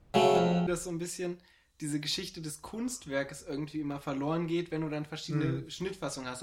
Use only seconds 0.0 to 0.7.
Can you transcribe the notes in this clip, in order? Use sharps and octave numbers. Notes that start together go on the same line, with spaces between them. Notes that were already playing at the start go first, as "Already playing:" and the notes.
C#3 F#3 A3
F2